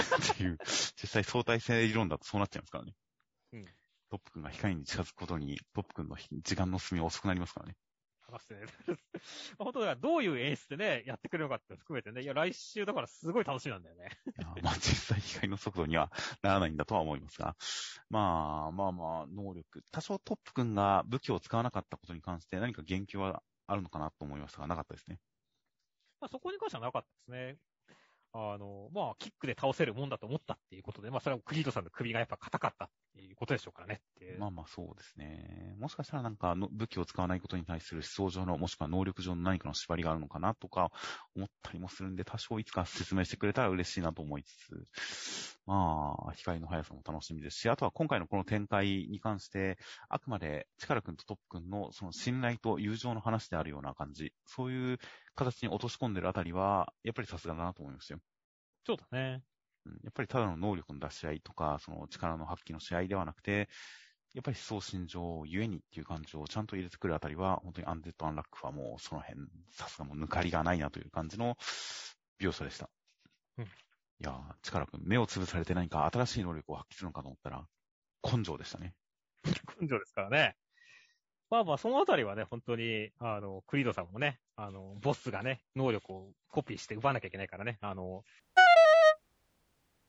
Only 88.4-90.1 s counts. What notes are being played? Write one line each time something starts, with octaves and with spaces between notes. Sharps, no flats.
F#5
F5
E5
D#5
E5
D#5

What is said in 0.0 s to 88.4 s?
っていう、実際相対性理論だとそうなっちゃいますからね。うん。トップ君が光に近づくことに、トップ君の時間の進みは遅くなりますからね。果たしてね。本当だからどういう演出でね、やってくれるのかって含めてね。いや、来週だからすごい楽しみなんだよね。まあ実際光の速度にはならないんだとは思いますが。まあまあまあ、能力。多少トップ君が武器を使わなかったことに関して何か言及はあるのかなと思いましたが、なかったですね。まあそこに関してはなかったですね。あの、まあ、キックで倒せるもんだと思ったっていうことで、まあ、それはクリードさんの首がやっぱ硬かったいうことでしょうからねっていう。まあまあそうですね。もしかしたらなんかの武器を使わないことに対する思想上の、もしくは能力上の何かの縛りがあるのかなとか思ったりもするんで、多少いつか説明してくれたら嬉しいなと思いつつ、まあ、光の速さも楽しみですし、あとは今回のこの展開に関して、あくまで力くんとトップくんのその信頼と友情の話であるような感じ、そういう形に落とし込んでるあたりは、やっぱりさすがだなと思いましたよ。そうだね。うんやっぱりただの能力の出し合いとか、その力の発揮の試合ではなくて、やっぱり思想心情ゆえにっていう感情をちゃんと入れてくるあたりは、本当にアンデッド・アンラックはもうその辺、さすがもう抜かりがないなという感じの描写でした。うんいやー、力くん、目を潰されて何か新しい能力を発揮するのかと思ったら、根性でしたね。根性ですからね。まあまあ、そのあたりはね、本当に、あの、クリードさんもね、あの、ボスがね、能力をコピーして奪わなきゃいけないからね、あの、